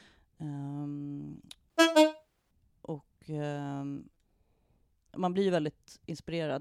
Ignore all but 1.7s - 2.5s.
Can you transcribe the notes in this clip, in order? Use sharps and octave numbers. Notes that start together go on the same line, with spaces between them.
E4
D#4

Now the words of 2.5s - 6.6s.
och ehm, man blir ju väldigt inspirerad.